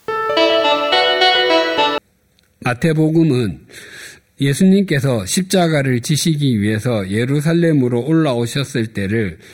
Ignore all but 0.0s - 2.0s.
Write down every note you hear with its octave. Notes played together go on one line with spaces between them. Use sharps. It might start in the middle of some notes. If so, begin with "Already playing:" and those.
A4
D5
E4
E5
D4
D5
F#4 B4
F#4
B4
E4
D4 A4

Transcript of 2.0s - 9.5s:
마태복음은 예수님께서 십자가를 지시기 위해서 예루살렘으로 올라오셨을 때를